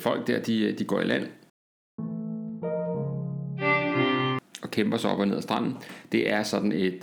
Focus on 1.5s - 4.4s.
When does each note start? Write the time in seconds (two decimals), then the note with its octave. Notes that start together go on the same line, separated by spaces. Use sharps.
1.98 E3 A3
2.62 F3 A#4 D#5
2.94 C#3 F3 G#3
3.58 D4 G4
3.90 C3 F4 G4